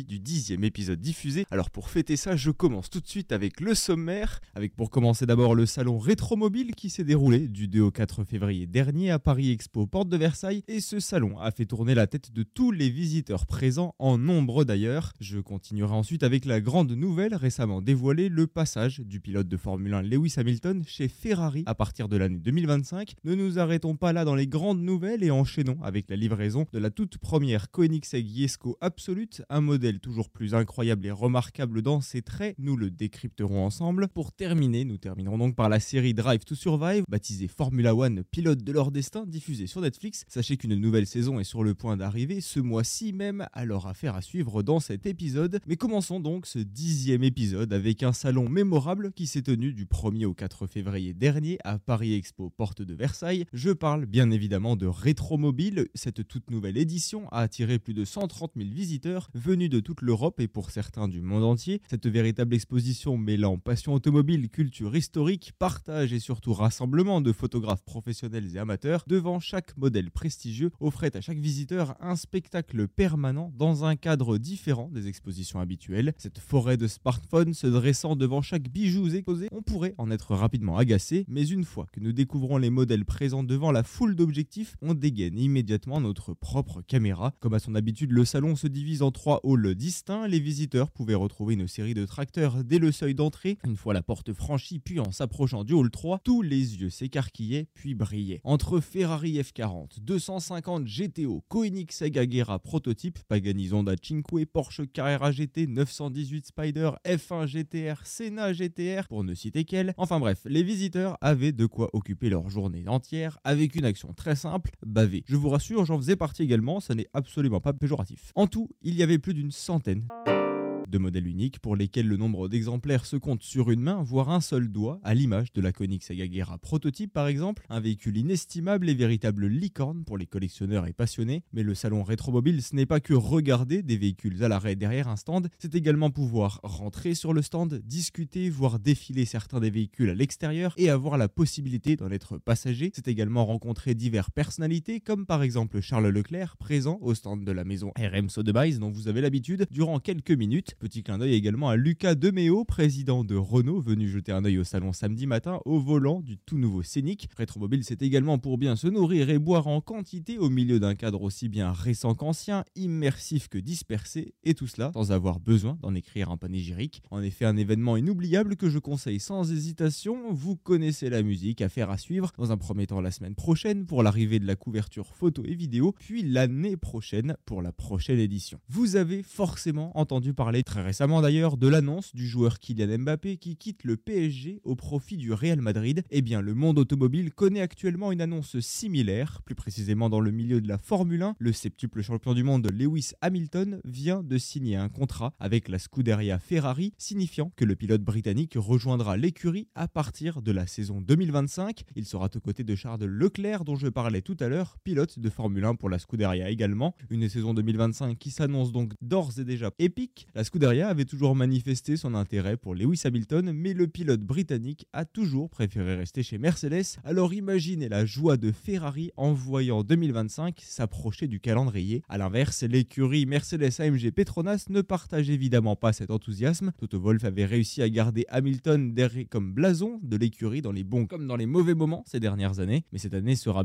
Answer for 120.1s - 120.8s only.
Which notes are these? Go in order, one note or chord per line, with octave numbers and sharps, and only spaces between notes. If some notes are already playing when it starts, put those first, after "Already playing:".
Already playing: A#3
D3 G3 C4 A#4 D5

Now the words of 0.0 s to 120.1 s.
du dixième épisode diffusé. Alors pour fêter ça, je commence tout de suite avec le sommaire, avec pour commencer d'abord le salon Rétromobile qui s'est déroulé du 2 au 4 février dernier à Paris Expo Porte de Versailles et ce salon a fait tourner la tête de tous les visiteurs présents, en nombre d'ailleurs. Je continuerai ensuite avec la grande nouvelle récemment dévoilée, le passage du pilote de Formule 1 Lewis Hamilton chez Ferrari à partir de l'année 2025. Ne nous arrêtons pas là dans les grandes et enchaînons avec la livraison de la toute première Koenigsegg Jesko Absolute, un modèle toujours plus incroyable et remarquable dans ses traits, nous le décrypterons ensemble. Pour terminer, nous terminerons donc par la série Drive to Survive, baptisée Formula One Pilote de leur destin, diffusée sur Netflix. Sachez qu'une nouvelle saison est sur le point d'arriver ce mois-ci même, alors affaire à suivre dans cet épisode. Mais commençons donc ce dixième épisode avec un salon mémorable qui s'est tenu du 1er au 4 février dernier à Paris Expo, porte de Versailles. Je parle bien évidemment de Rétromobile. Cette toute nouvelle édition a attiré plus de 130 000 visiteurs venus de toute l'Europe et pour certains du monde entier. Cette véritable exposition mêlant passion automobile, culture historique, partage et surtout rassemblement de photographes professionnels et amateurs devant chaque modèle prestigieux offrait à chaque visiteur un spectacle permanent dans un cadre différent des expositions habituelles. Cette forêt de smartphones se dressant devant chaque bijou exposé, on pourrait en être rapidement agacé, mais une fois que nous découvrons les modèles présents devant la foule d'objectifs, on dégaine immédiatement notre propre caméra. Comme à son habitude, le salon se divise en trois halls distincts. Les visiteurs pouvaient retrouver une série de tracteurs dès le seuil d'entrée. Une fois la porte franchie, puis en s'approchant du hall 3, tous les yeux s'écarquillaient puis brillaient. Entre Ferrari F40, 250 GTO, Koenigsegg Agera prototype, Pagani Zonda Cinque, Porsche Carrera GT, 918 Spider, F1 GTR, Senna GTR, pour ne citer qu'elle. Enfin bref, les visiteurs avaient de quoi occuper leur journée entière avec une action très simple baver. Je vous rassure, j'en faisais partie également, ça n'est absolument pas péjoratif. En tout, il y avait plus d'une centaine